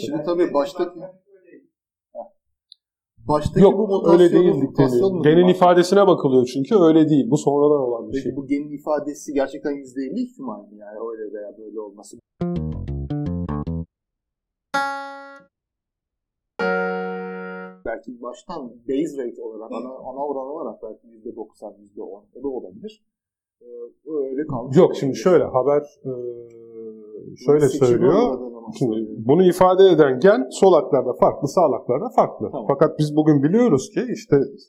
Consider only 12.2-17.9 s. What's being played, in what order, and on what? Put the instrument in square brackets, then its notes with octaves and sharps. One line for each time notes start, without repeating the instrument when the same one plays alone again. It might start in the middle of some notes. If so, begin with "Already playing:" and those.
[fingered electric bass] F3
D#2
F1
C#2
D3
F2
D2
E2
[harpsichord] C#4
[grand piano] F#3 A#4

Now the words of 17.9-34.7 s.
Belki baştan base rate olarak, ana, ana oran olarak belki %90, %10 o da olabilir. Ee, öyle kalmış. Yok şimdi şöyle haber e, şöyle Seçime söylüyor. Şimdi bunu ifade eden gen solaklarda farklı, sağlaklarda farklı. Tamam. Fakat biz bugün biliyoruz ki işte